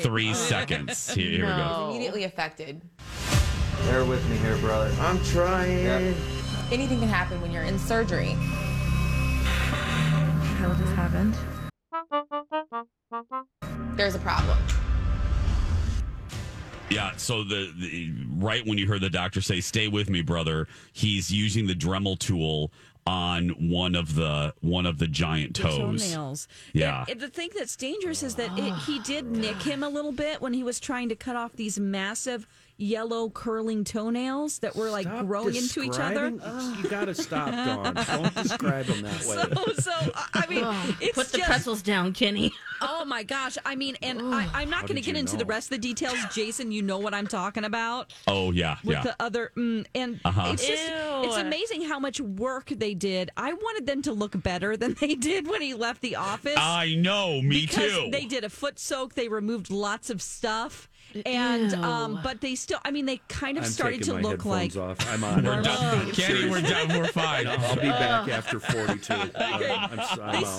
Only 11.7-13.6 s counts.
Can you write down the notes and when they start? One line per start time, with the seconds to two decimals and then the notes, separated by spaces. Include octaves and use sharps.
11.93 E4
12.12 D4
12.32 D4
12.53 D#4
12.73 A#3
13.12 A#3
13.32 C4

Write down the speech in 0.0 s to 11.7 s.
three seconds. Here, here we go. Immediately affected. Bear with me here, brother. I'm trying. Anything can happen when you're in surgery. How just happened?